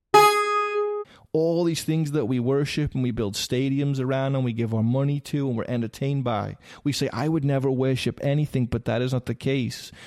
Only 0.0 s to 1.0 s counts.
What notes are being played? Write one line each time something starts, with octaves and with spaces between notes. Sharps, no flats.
G#4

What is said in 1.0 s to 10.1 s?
all these things that we worship and we build stadiums around and we give our money to and we're entertained by. We say, I would never worship anything, but that is not the case.